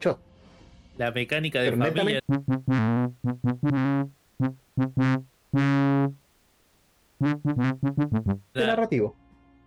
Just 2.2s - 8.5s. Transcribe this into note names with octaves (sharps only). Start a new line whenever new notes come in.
C#3
C3
C3
A2
A#2
B2
B2
B2
D3
C#3
C3
C#3
C3
C3
C3
C#3
C#3
D3
D3
B2
C3
C#3
D3
A2
G2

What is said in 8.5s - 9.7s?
narrativo.